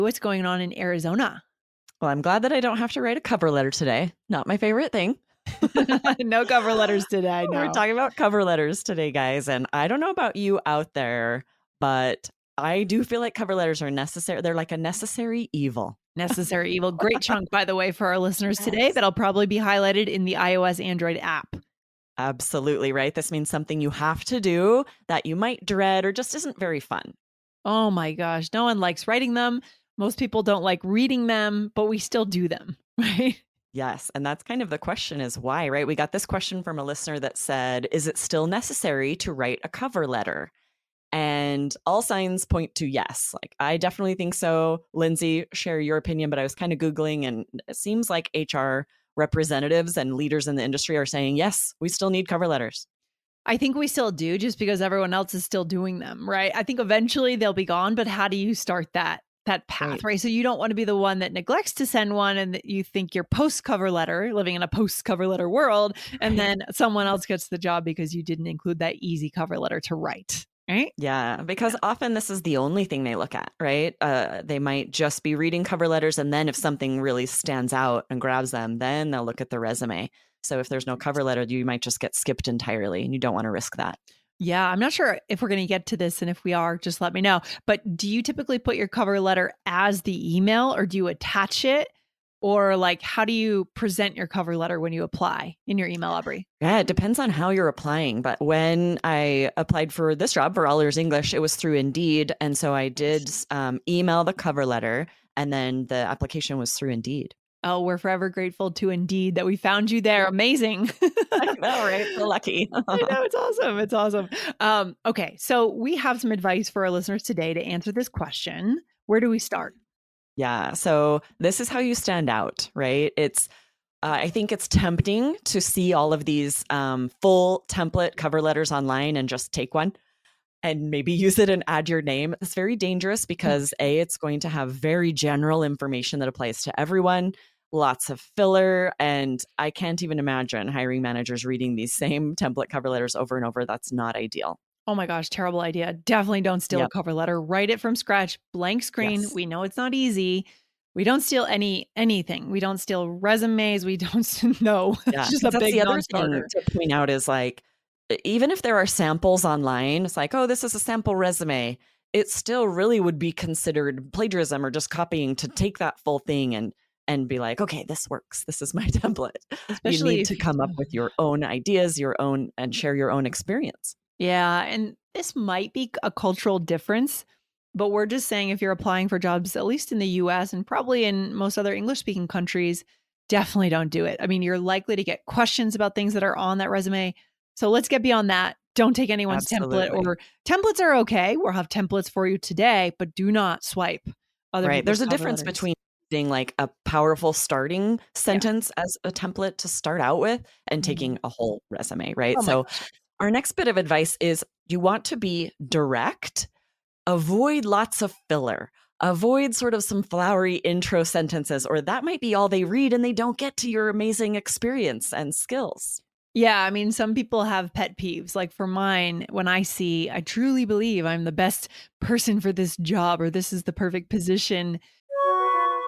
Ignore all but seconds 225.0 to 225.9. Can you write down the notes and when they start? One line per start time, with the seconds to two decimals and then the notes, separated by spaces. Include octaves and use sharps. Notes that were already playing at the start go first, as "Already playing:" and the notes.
225.08 C#5
225.16 C#6
225.24 F#4
225.37 B4
225.52 F4
225.67 B4